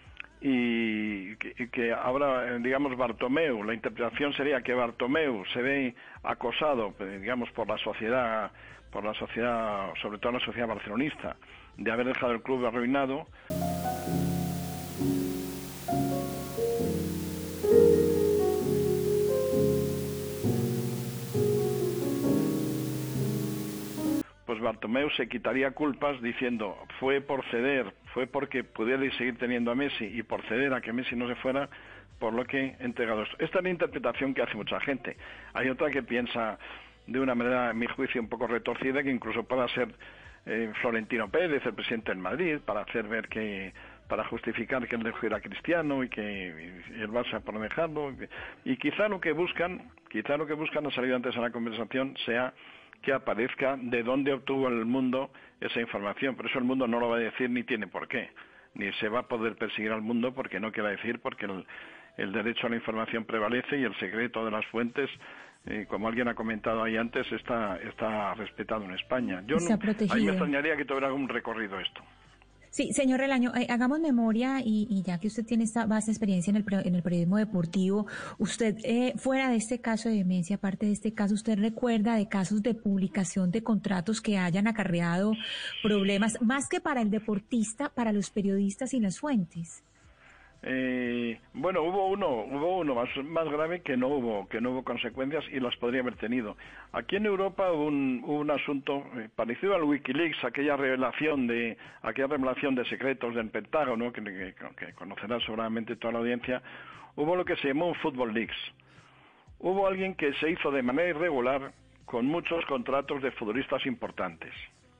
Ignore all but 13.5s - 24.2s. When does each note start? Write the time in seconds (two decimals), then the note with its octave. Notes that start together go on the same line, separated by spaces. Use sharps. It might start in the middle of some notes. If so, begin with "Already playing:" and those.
Already playing: F2 C#3 F3 D#5
13.61 F5
13.84 F#5
14.07 F2 C#3 F3
14.98 C#2 C#3 F#3
15.88 C#2 C#3 F#3 F5
16.11 C#5
16.34 C#5
16.57 A#4
16.79 F2 D#3 G#3
17.63 G#4
17.70 F2 D#3 G#3 A#4
17.93 A#4
18.16 G#4
18.39 F#4
18.61 F2 C#3 G#3 G#4
18.83 F#4
19.06 G#4
19.29 C5
19.52 F2 C#3 G#3 G#4
20.43 C2 A#2 F#3
21.34 C2 A#2 F#3 G#4
21.57 F#4
21.79 F4
22.01 C#4
22.24 C2 C3 D#3 G#3 C#4
23.14 C2 C3 D#3 G#3
23.98 D#4
24.06 C#4